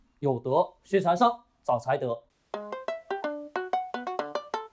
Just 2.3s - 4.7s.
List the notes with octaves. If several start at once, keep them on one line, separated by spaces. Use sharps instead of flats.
G#3
C5
E5
G4
D4
F#4
F#5
B3
F#4
D3
D5
A4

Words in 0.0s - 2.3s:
有德；学财商，找财德。